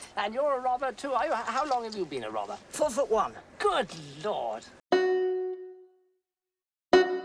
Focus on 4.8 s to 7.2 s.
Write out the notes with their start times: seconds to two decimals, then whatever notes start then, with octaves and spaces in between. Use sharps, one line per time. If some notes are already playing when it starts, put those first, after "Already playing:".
4.92 F#4
6.93 F#4